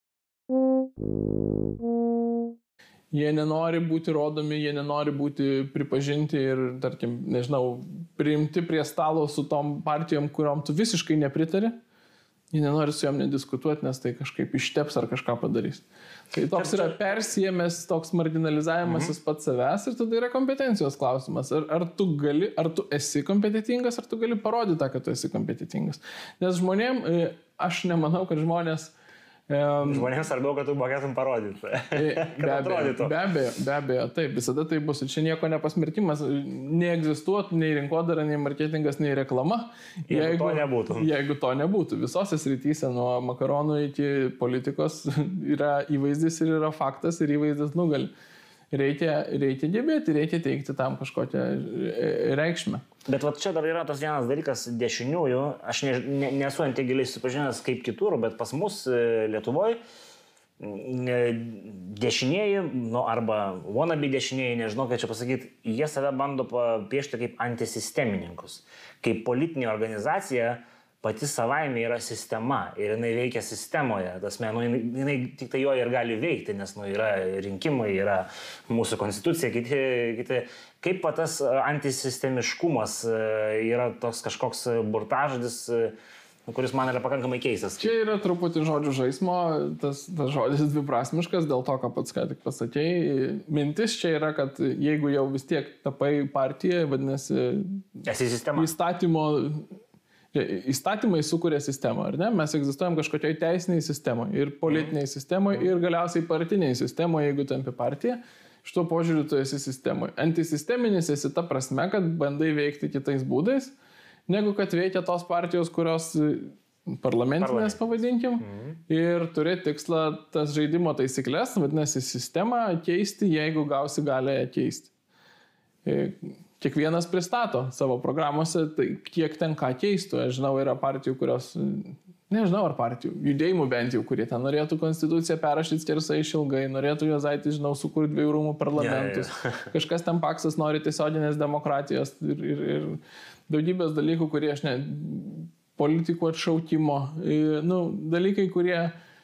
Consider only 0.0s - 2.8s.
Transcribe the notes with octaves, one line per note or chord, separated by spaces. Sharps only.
C4
G#1
A#3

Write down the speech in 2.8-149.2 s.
Jie nenori būti rodomi, jie nenori būti pripažinti ir, tarkim, nežinau, priimti prie stalo su tom partijom, kuriuom tu visiškai nepritari. Jie nenori su jom nediskutuoti, nes tai kažkaip išteps ar kažką padarys. Tai toks yra persijėmęs, toks marginalizavimas mhm. pats savęs ir tada yra kompetencijos klausimas. Ar, ar tu gali, ar tu esi kompetitingas, ar tu gali parodyti tą, kad tu esi kompetitingas. Nes žmonėm, e, aš nemanau, kad žmonės Žmonėms svarbiau, kad tu mokėtum parodyti. Be abejo, be abejo, be abejo, taip, visada tai bus. Ir čia nieko nepasmerkimas, neegzistuotų nei rinkodara, nei marketingas, nei reklama. Jeigu, jeigu to nebūtų. Jeigu to nebūtų. Visose srityse, nuo makaronų iki politikos, yra įvaizdis ir yra faktas ir įvaizdis nugali reikia, reikia gebėti, reikia teikti tam kažkokią e, reikšmę. Bet va čia dar yra tas vienas dalykas dešiniųjų, aš ne, ne, nesu ant tiek giliai susipažinęs kaip kitur, bet pas mus e, Lietuvoje dešinieji, nu, arba wannabe dešinieji, nežinau, ką čia pasakyti, jie save bando piešti kaip antisistemininkus, kaip politinė organizacija, pati savaime yra sistema ir jinai veikia sistemoje. Tas, nu, jinai, jinai tik tai jo ir gali veikti, nes nu, yra rinkimai, yra mūsų konstitucija, kiti, kiti. Kaip tas antisistemiškumas e, yra toks kažkoks burtažodis e, kuris man yra pakankamai keistas. Čia yra truputį žodžių žaismo, tas, tas žodis dviprasmiškas dėl to, ką pats ką tik pasakėjai. Mintis čia yra, kad jeigu jau vis tiek tapai partiją, vadinasi, esi sistema. Įstatymo Įstatymai sukuria sistemą, ar ne? Mes egzistuojam kažkokiai teisiniai sistemoje ir politiniai sistemoje ir galiausiai partiniai sistemoje, jeigu tampi partija. Šituo požiūriu tu esi sistemoje. Antisisteminis esi ta prasme, kad bandai veikti kitais būdais, negu kad veikia tos partijos, kurios parlamentinės pavadinkim, mhm. ir turi tikslą tas žaidimo taisyklės, vadinasi, sistemą keisti, jeigu gausi galę keisti kiekvienas pristato savo programuose, tai kiek ten ką keistų. Aš žinau, yra partijų, kurios, nežinau ar partijų, judėjimų bent jau, kurie ten norėtų konstituciją perrašyti skersai išilgai, norėtų Jozaitį, žinau, sukurti dviejų rūmų parlamentus. Ja, ja. Kažkas ten paksas nori tiesioginės demokratijos ir, ir, ir daugybės dalykų, kurie aš ne, politikų atšaukimo, nu, dalykai, kurie